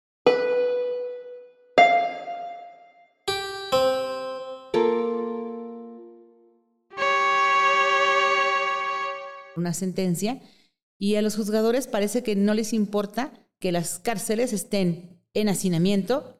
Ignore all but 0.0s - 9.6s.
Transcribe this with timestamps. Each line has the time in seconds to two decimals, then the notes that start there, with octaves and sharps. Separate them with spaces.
0.26 B4
1.78 F5
3.28 G4
3.72 C4
4.74 A#3 F4 A4 D6
6.96 G4 C#5